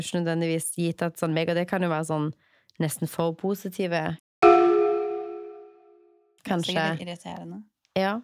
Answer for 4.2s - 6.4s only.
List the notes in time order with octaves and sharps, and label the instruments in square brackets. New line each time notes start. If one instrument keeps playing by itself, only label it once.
[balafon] F4 G#4 F5 F#5